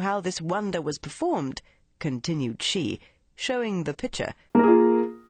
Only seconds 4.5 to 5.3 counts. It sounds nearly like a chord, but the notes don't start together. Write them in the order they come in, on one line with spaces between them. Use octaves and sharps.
A#3 A#4 G#4 F4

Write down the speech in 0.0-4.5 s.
how this wonder was performed, continued she, showing the pitcher,